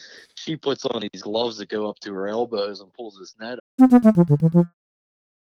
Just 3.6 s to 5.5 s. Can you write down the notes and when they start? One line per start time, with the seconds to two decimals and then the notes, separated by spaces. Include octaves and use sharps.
3.79 C4
3.91 B3
4.04 A3
4.16 F3
4.29 D3
4.41 E3
4.53 F3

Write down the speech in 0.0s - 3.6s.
she puts on these gloves that go up to her elbows and pulls this net